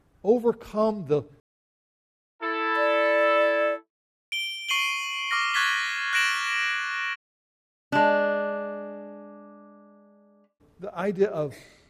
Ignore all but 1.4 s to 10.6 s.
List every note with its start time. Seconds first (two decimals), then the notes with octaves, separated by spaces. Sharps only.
2.43 E4 A4
2.76 D5
4.32 D7 G7
4.69 C#6 C7 D#7 F#7 G7
5.31 C#6 D6 F6 A#6
5.54 C#6 F#6 G#6 A6 B6 G7
6.13 F#6 G#6 A#6 D7 E7 F#7
7.92 G#3 D4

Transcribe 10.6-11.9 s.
the idea of